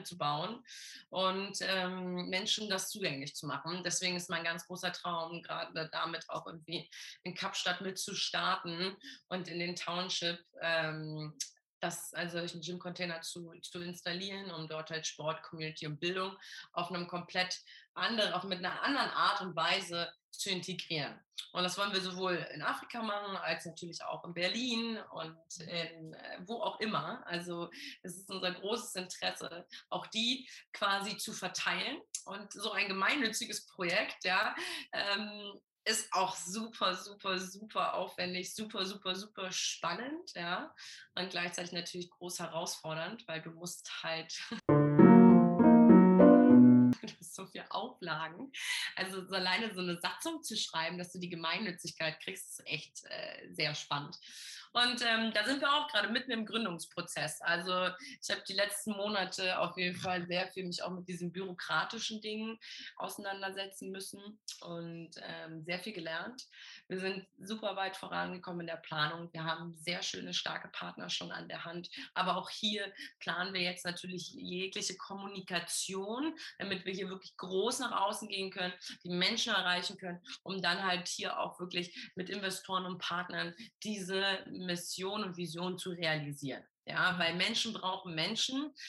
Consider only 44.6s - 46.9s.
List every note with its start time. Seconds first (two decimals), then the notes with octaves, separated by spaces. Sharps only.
44.69 D3
44.99 F#3 A#3
45.29 F3
45.59 A#3 D#4
45.89 F#3
46.19 B3 D4 F4
46.49 B2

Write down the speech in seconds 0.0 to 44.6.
zu bauen und ähm, Menschen das zugänglich zu machen. Deswegen ist mein ganz großer Traum, gerade damit auch irgendwie in Kapstadt mit zu starten und in den Township ähm, das, also einen Gym-Container zu, zu installieren, um dort halt Sport, Community und Bildung auf einem komplett anderen, auch mit einer anderen Art und Weise zu integrieren. Und das wollen wir sowohl in Afrika machen, als natürlich auch in Berlin und in, äh, wo auch immer. Also es ist unser großes Interesse, auch die quasi zu verteilen. Und so ein gemeinnütziges Projekt, ja, ähm, ist auch super, super, super aufwendig, super, super, super spannend, ja. Und gleichzeitig natürlich groß herausfordernd, weil du musst halt,